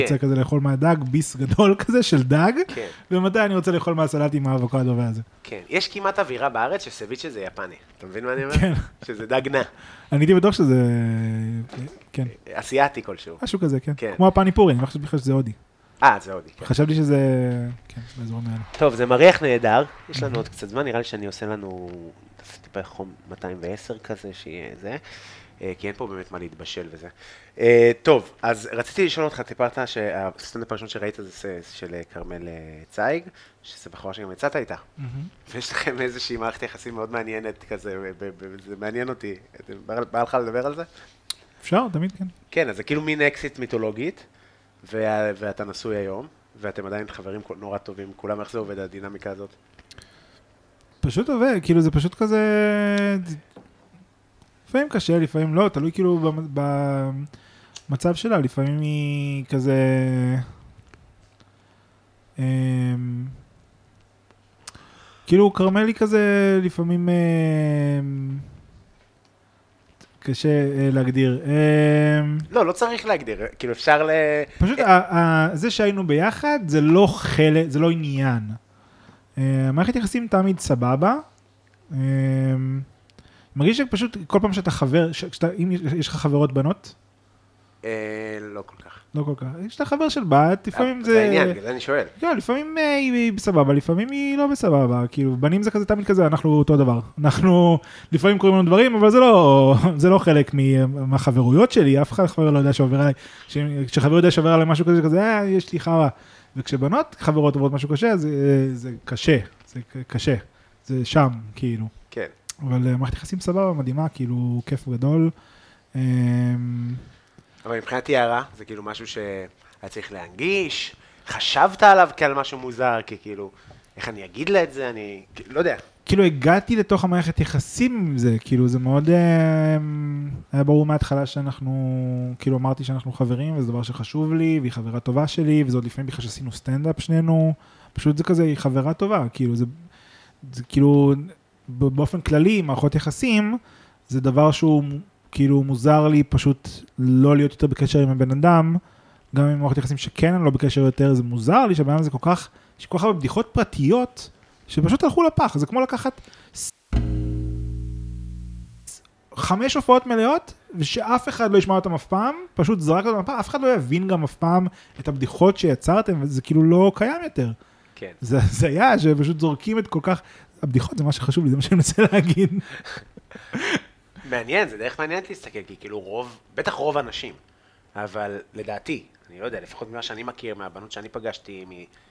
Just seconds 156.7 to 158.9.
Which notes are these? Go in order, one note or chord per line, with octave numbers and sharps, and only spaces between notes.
A#1 D#4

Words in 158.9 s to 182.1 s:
חמש הופעות מלאות, ושאף אחד לא ישמע אותם אף פעם, פשוט זרק אותם לפח, אף אחד לא יבין גם אף פעם את הבדיחות שיצרתם, וזה כאילו לא קיים יותר. כן. זה הזיה שפשוט זורקים את כל כך, הבדיחות זה מה שחשוב לי, זה מה שאני מנסה להגיד. מעניין, זה דרך מעניינת להסתכל, כי כאילו רוב, בטח רוב הנשים, אבל לדעתי, אני לא יודע, לפחות ממה שאני מכיר, מהבנות שאני פגשתי, מ-